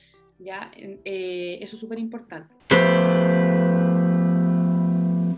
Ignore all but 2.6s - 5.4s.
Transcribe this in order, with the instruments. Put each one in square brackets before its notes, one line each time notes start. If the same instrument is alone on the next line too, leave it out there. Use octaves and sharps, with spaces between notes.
[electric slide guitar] F3 A3 B3 G4 B4 C5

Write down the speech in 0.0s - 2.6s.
ya eh, eso es súper importante.